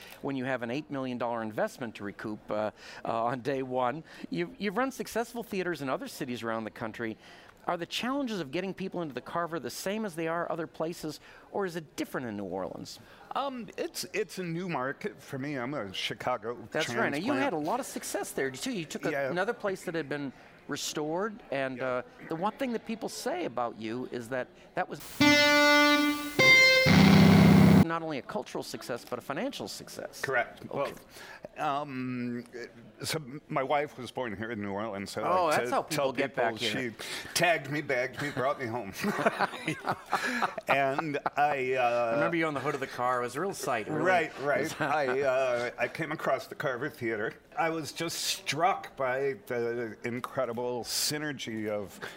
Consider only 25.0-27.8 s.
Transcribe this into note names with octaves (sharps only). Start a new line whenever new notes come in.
D4
C5
E2 G2